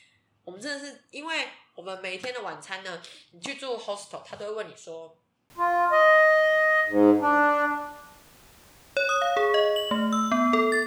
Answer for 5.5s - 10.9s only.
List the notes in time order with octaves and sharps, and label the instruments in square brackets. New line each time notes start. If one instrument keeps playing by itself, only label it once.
[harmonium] F4
D#5
G#2
D4
[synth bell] C#5
D#6
F5
G#4
D#5
F#7
A3
E6
B3
A4
A6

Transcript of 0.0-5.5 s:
我们真的是，因为我们每一天的晚餐呢，你去住 hostel，他都会问你说，